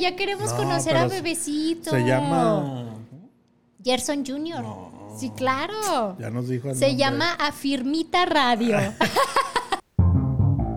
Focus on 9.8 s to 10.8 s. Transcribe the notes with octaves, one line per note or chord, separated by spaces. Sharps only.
F2 F3
D2 C3 G#3 C4
G2 C#3
A1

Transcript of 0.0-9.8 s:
ya queremos No, conocer a bebecito. Se llama. Gerson Jr. Sí, claro. Ya nos dijo el Se nombre. llama Afirmita Radio.